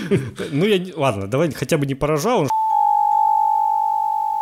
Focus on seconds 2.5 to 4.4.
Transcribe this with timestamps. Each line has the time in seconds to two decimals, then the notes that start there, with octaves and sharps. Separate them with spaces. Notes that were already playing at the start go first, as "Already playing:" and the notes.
Already playing: A5
2.70 G#5
3.12 A5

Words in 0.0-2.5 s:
Ну, я, ладно, давай хотя бы не поражал,